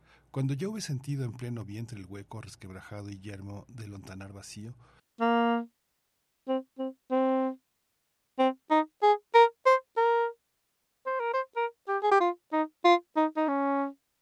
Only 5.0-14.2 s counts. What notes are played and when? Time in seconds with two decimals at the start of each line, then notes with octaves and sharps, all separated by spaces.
5.20 A#3
6.48 C4
6.79 C4
7.11 C4
8.39 C4
8.70 D#4
9.03 G#4
9.34 A#4
9.66 C5
9.97 A#4
11.07 C5
11.20 A#4
11.33 C5
11.56 A#4
11.88 G4
12.03 G#4
12.11 G4
12.20 F4
12.52 D#4
12.84 F4
13.16 D#4
13.37 D#4
13.48 C#4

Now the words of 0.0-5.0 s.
cuando yo hube sentido en pleno vientre el hueco resquebrajado y yermo del lontanar vacío,